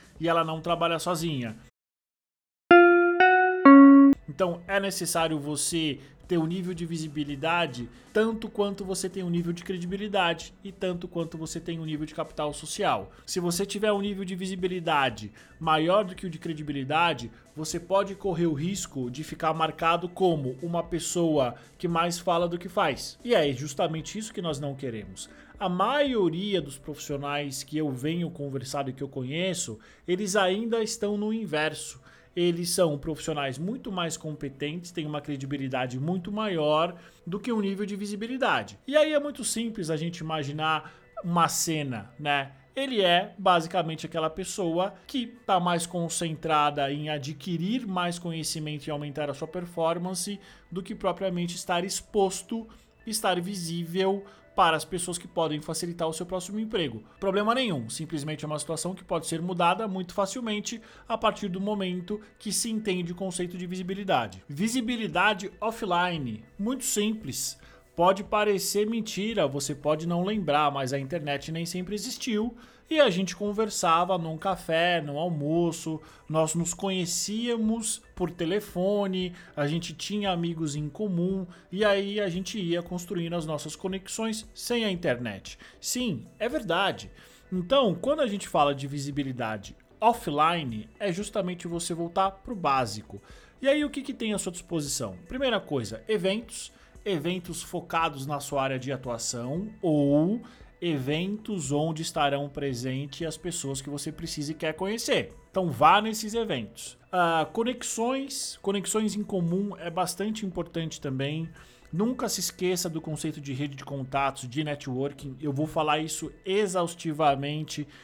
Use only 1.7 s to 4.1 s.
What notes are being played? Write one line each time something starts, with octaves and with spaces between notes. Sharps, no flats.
F4
F#4
C#4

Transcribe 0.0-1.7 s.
e ela não trabalha sozinha.